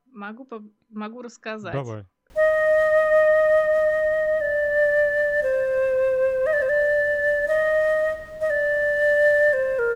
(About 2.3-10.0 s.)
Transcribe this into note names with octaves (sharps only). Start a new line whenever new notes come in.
D#5
D5
C5
D#5
D5
C5
D5
D#5
D#5
D5
C5
A#4